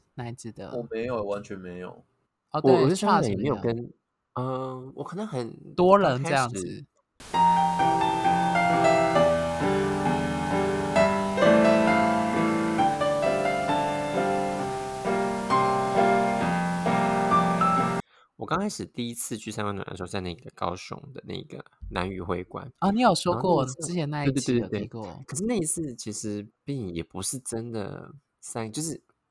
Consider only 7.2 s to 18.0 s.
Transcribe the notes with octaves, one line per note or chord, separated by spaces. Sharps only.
F2 A#5
G5
C3 E3 G5
A5
F2 G5
F5
C3 E3
E5
E2 D5
D3 G3
E2
D3 G3
G2 E5
C5
E3 A3 D5
E5
G2 F5
E3 A3
D3 G5
D5
G3 C4 F4 E5
F5
D3 A5
G3 C4 F4
C3
G3 A#3 F4
C3 C6
G3 A#3 F4
F2
C3 G3 A#3
F2 D6
E6
C3 G3 A#3